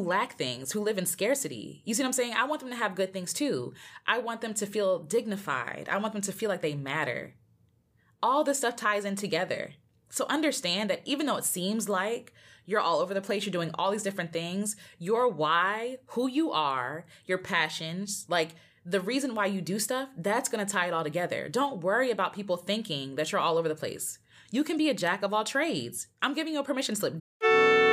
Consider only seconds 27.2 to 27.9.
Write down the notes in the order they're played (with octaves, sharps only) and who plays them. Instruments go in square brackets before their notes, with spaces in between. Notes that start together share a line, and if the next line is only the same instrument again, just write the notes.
[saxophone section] E2 B2 F#3 C#4 F#4 A4